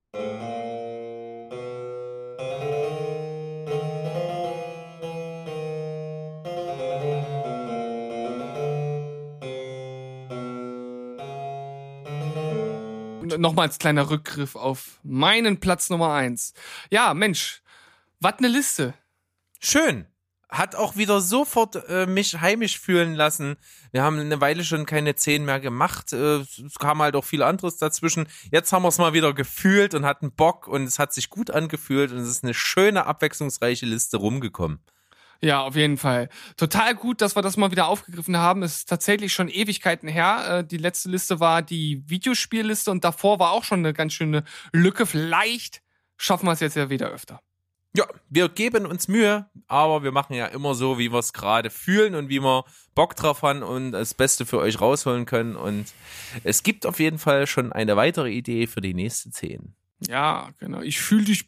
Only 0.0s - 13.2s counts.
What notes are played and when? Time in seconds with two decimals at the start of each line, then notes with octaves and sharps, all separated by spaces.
0.14 G#2
0.19 A2
0.40 A#2
1.51 B2
2.39 C3
2.50 C#3
2.61 D3
2.72 D3
2.83 D#3
3.67 D3
3.71 D#3
4.05 E3
4.15 F3
4.29 F3
4.44 E3
5.02 E3
5.46 D#3
6.45 F3
6.57 F3
6.68 C#3
6.78 C3
6.90 C#3
7.00 D3
7.12 C#3
7.22 C#3
7.44 B2
7.67 A#2
8.10 A#2
8.25 B2
8.39 C#3
8.55 D3
9.42 C3
10.30 B2
11.19 C#3
12.06 D3
12.21 D#3
12.36 D#3
12.50 A2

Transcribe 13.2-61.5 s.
nochmal als kleiner Rückgriff auf meinen Platz Nummer eins. Ja, Mensch, was ne Liste. Schön hat auch wieder sofort äh, mich heimisch fühlen lassen. Wir haben eine Weile schon keine zehn mehr gemacht. Äh, es kam halt auch viel anderes dazwischen. Jetzt haben wir es mal wieder gefühlt und hatten Bock und es hat sich gut angefühlt und es ist eine schöne, abwechslungsreiche Liste rumgekommen. Ja, auf jeden Fall. Total gut, dass wir das mal wieder aufgegriffen haben. Es ist tatsächlich schon Ewigkeiten her. Äh, die letzte Liste war die Videospielliste und davor war auch schon eine ganz schöne Lücke. Vielleicht schaffen wir es jetzt ja wieder öfter. Ja, wir geben uns Mühe, aber wir machen ja immer so, wie wir es gerade fühlen und wie wir Bock drauf haben und das Beste für euch rausholen können. Und es gibt auf jeden Fall schon eine weitere Idee für die nächste 10. Ja, genau. Ich fühle dich,